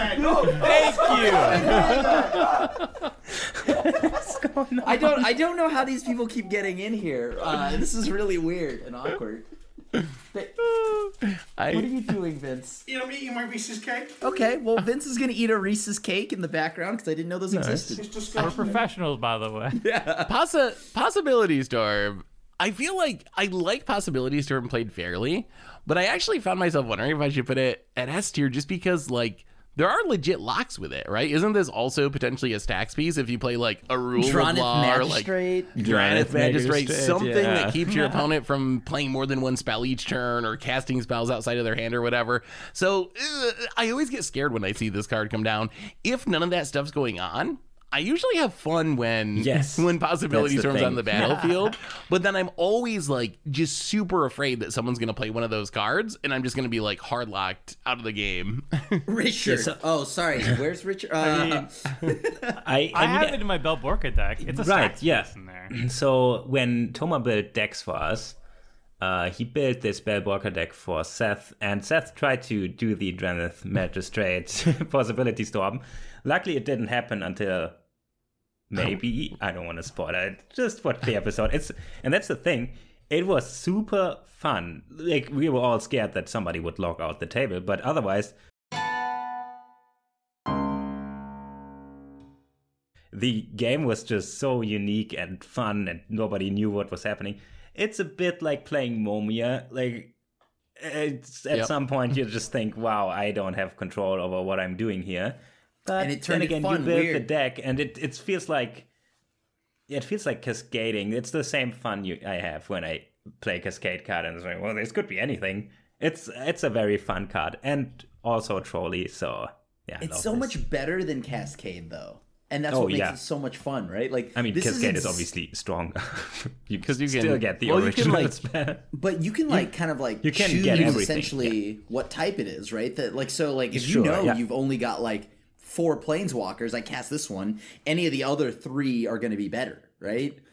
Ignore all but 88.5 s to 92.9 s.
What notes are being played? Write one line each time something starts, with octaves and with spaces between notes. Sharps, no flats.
B3 F#5 A5
C#2 C6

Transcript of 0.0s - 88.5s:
Thank you. I don't I don't know how these people keep getting in here. Uh, this is really weird and awkward. But- I, what are you doing, Vince? You know me, eating my Reese's cake. Okay, well Vince is gonna eat a Reese's cake in the background because I didn't know those existed. It's just We're professionals, by the way. Possi- possibility storm. I feel like I like possibility storm played fairly, but I actually found myself wondering if I should put it at S tier just because like there are legit locks with it, right? Isn't this also potentially a stacks piece if you play like a rule of Drannith law or like Magistrate. Drannith Magistrate, Magistrate, something yeah. that keeps your opponent from playing more than one spell each turn or casting spells outside of their hand or whatever. So uh, I always get scared when I see this card come down. If none of that stuff's going on, I usually have fun when Yes. when possibilities That's the storms thing. on the battlefield. but then I'm always like just super afraid that someone's gonna play one of those cards and I'm just gonna be like hard locked out of the game. Richard. so- oh, sorry. Where's Richard? Uh, I, I, have mean, it in my Belborca deck. It's a Right, yes. yeah. in there. So when Toma built decks for us, uh, he built this Bellwalker deck for Seth, and Seth tried to do the Drannith Magistrate possibility storm. Luckily, it didn't happen until maybe I don't want to spoil it. Just watch the episode. It's and that's the thing. It was super fun. Like we were all scared that somebody would log out the table, but otherwise